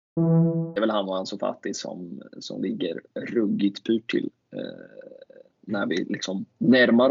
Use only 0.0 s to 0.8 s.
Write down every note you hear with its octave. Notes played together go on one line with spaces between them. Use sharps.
E3